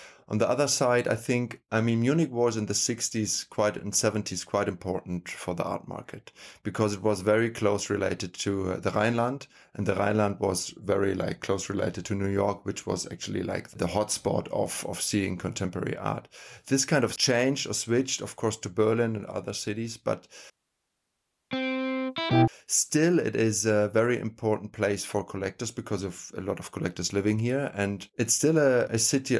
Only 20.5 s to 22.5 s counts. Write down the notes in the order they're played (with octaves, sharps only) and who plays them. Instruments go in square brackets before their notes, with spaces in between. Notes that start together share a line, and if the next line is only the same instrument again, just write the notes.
[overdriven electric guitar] C4
E4
[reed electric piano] B2 E4 G5 [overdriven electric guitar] G4